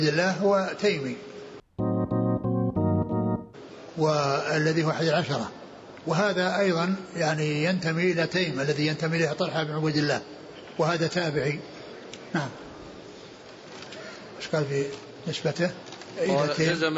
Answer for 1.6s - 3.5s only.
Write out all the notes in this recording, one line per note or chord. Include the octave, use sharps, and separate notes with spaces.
A2 F#3 C4 D#4
A#2 F#3 C4 D#4
A#2 F#3 C4
G2 D#3 F#3 A#3 D#4
A2 F#3 A#3 D#4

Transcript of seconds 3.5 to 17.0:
والذي هو أحد العشرة وهذا أيضا يعني ينتمي إلى تيم الذي ينتمي إليه طلحة بن عبيد الله وهذا تابعي. نعم. إيش قال في نسبته؟ جزم